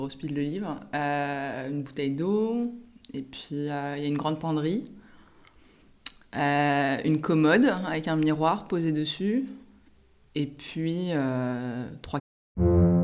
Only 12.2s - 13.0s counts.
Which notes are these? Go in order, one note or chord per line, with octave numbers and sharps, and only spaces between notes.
F2